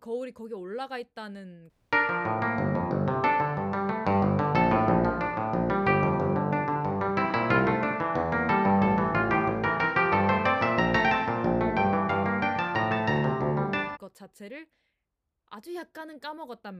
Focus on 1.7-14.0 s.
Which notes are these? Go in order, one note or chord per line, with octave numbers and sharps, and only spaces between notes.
D4 A#4
F3
A2
A#3
G1
F2
G1
C3
D4 A4
D3
G2
G3
A3
G2
G1
D3
A#1 A4
A2
A#1
F3
D4
A2
A#1
G3
G1 G4
F2
G1
D3
D4
D3
G2
G3
C4 E4
A#2 E4
C2 F4
A3
D4
E3
E2
A#3
G3 A4
G2
A1 A4
E3
A1 F4
A2 G4
A1
E3 A#4
C4 A#4
F3 G4
G2 A4
A3 C5
C4 D5
A#2 E5
A#1 A#5
A3 A#5
G5
C4 A5
A#2
A#1
A3
G2 G5
E3
G2 F5
A#3
D4 G5
F3 A5
A2 A#5
A3 A5
D2 A#5
C3
D2
G3
D4 A5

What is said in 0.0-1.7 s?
거울이 거기 올라가 있다는